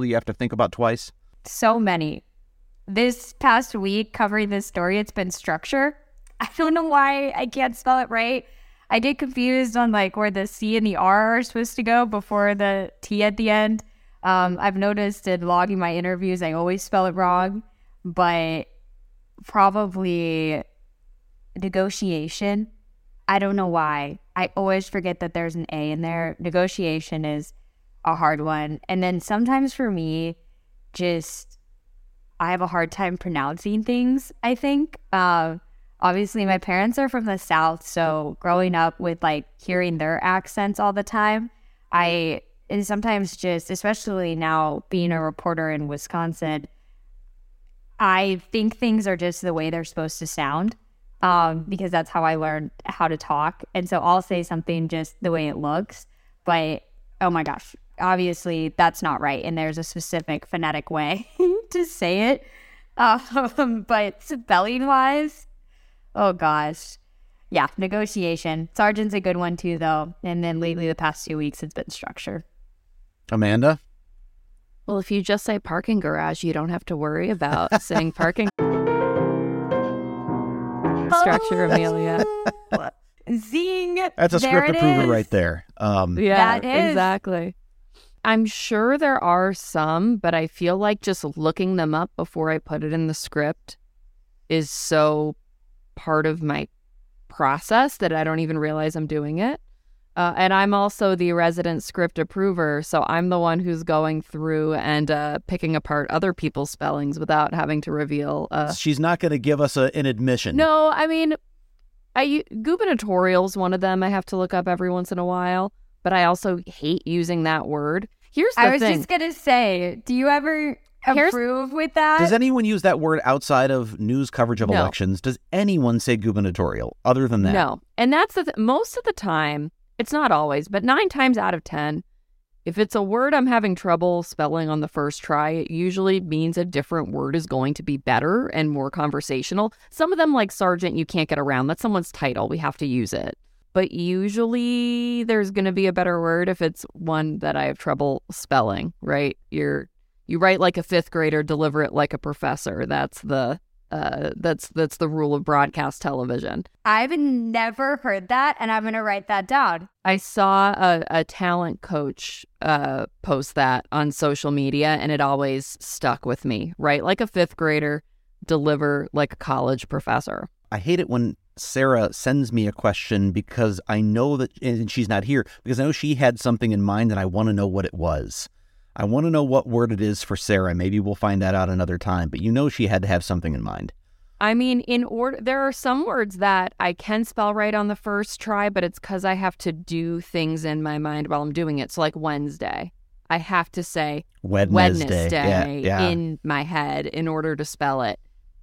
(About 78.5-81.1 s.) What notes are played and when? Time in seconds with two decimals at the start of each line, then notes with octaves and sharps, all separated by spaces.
78.59 C2 C3 E3 A4
78.73 A4
78.87 A#4
79.01 C5
79.15 C2 C3 E3 C5
79.71 C2 B2 C5
80.28 C2 B2
80.83 E2 C#3 E3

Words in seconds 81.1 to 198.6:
structure, Amelia. Zing. That's a There script approver is. right there. Um, Yeah, That is- exactly. I'm sure there are some, but I feel like just looking them up before I put it in the script is so part of my process that I don't even realize I'm doing it. Uh, and I'm also the resident script approver, so I'm the one who's going through and uh, picking apart other people's spellings without having to reveal. Uh, She's not going to give us a, an admission. no, I mean, I gubernatorial's one of them. I have to look up every once in a while, but I also hate using that word. Here's the I was thing. just gonna say, do you ever Here's- approve with that? Does anyone use that word outside of news coverage of No. elections? Does anyone say gubernatorial other than that? No. And that's the th- most of the time, it's not always, but nine times out of 10, if it's a word I'm having trouble spelling on the first try, it usually means a different word is going to be better and more conversational. Some of them, like Sergeant, you can't get around. That's someone's title. We have to use it. But usually there's going to be a better word if it's one that I have trouble spelling, right? You're you write like a fifth grader, deliver it like a professor. That's the uh, that's that's the rule of broadcast television. I've never heard that, and I'm gonna write that down. I saw a, a talent coach uh, post that on social media, and it always stuck with me. Right, like a fifth grader, deliver like a college professor. I hate it when Sarah sends me a question because I know that, and she's not here, because I know she had something in mind and I want to know what it was. I want to know what word it is for Sarah. Maybe we'll find that out another time, but you know she had to have something in mind. I mean, in order, there are some words that I can spell right on the first try, but it's because I have to do things in my mind while I'm doing it. So, like Wednesday, I have to say Wednesday. Wednesday Yeah, yeah. in my head in order to spell it.